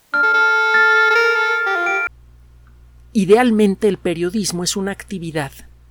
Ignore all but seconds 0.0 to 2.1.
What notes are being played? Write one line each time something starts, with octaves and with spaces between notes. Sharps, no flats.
D4 F6
A4
A4
F6 A6
A4
A#4
A4
G4
F4
G4 D7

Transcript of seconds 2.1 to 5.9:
Idealmente el periodismo es una actividad